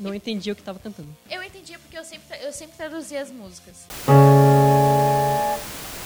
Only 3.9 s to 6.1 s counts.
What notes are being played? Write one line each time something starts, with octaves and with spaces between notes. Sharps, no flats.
C#3 A3 D5 G#5